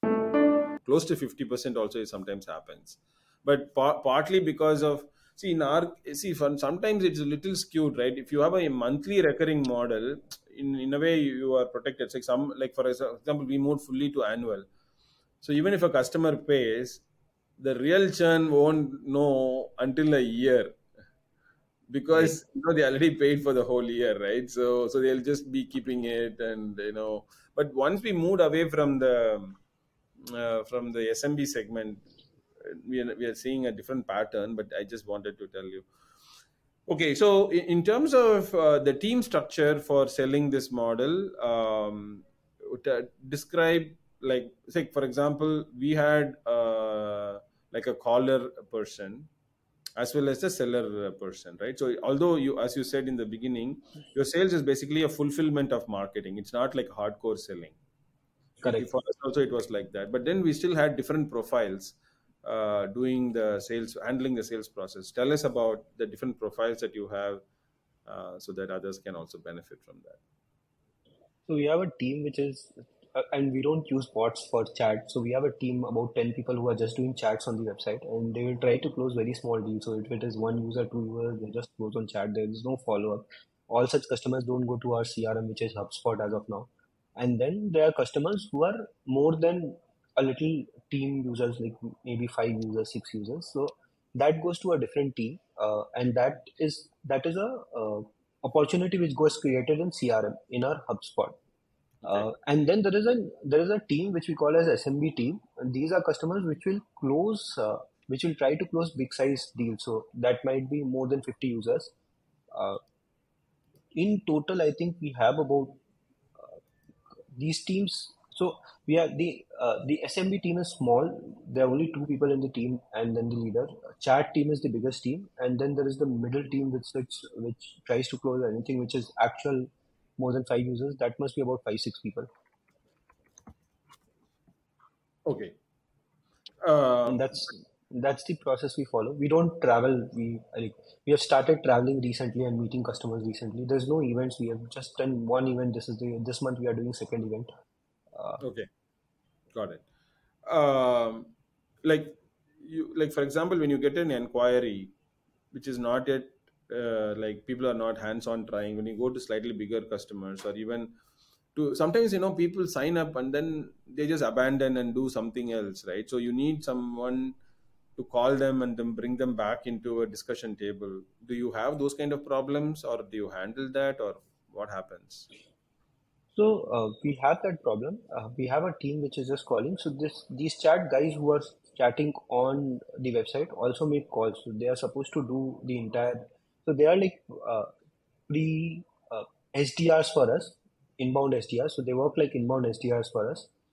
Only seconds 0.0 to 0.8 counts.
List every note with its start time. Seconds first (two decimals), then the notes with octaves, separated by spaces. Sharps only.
0.03 A3
0.34 D4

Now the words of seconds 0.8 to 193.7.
Close to fifty percent also sometimes happens, but par- partly because of see in our see for sometimes it's a little skewed, right? If you have a monthly recurring model, in in a way you are protected. It's like some like for example, we moved fully to annual. So even if a customer pays, the real churn won't know until a year. Because you know they already paid for the whole year, right? So so they'll just be keeping it, and you know. But once we moved away from the uh, from the SMB segment, we are, we are seeing a different pattern. But I just wanted to tell you. Okay, so in, terms of uh, the team structure for selling this model, um, describe like say for example, we had uh, like a caller person as well as the seller uh, person, right? So although you, as you said in the beginning, your sales is basically a fulfillment of marketing. It's not like hardcore selling. Correct. for us also it was like that. But then we still had different profiles uh, doing the sales, handling the sales process. Tell us about the different profiles that you have, uh, so that others can also benefit from that. So we have a team which is, uh, and we don't use bots for chat. So we have a team about 10 people who are just doing chats on the website and they will try to close very small deals. So if it is one user, two users, they just close on chat. There is no follow up. All such customers don't go to our CRM, which is HubSpot as of now. And then there are customers who are more than a little team users, like maybe five users, six users. So that goes to a different team. Uh, and that is, that is a, uh, opportunity which goes created in CRM in our HubSpot. Uh, and then there is a there is a team which we call as SMB team. And these are customers which will close, uh, which will try to close big size deals. So that might be more than 50 users. Uh, in total, I think we have about these teams. So we have the uh, the SMB team is small. There are only two people in the team, and then the leader. Chat team is the biggest team, and then there is the middle team which which, which tries to close anything which is actual more than five users. That must be about five six people. Okay. Uh, and that's that's the process we follow. We don't travel. We like we have started traveling recently and meeting customers recently. There's no events. We have just done one event. This is the this month we are doing second event. Uh, okay. Got it. Um, like you, like for example, when you get an inquiry, which is not yet uh, like people are not hands-on trying. When you go to slightly bigger customers, or even to sometimes you know people sign up and then they just abandon and do something else, right? So you need someone to call them and then bring them back into a discussion table. Do you have those kind of problems, or do you handle that, or what happens? so uh, we have that problem. Uh, we have a team which is just calling. So this these chat guys who are chatting on the website also make calls. So they are supposed to do the entire. So they are like uh, pre uh, SDRs for us, inbound SDRs. So they work like inbound SDRs for us,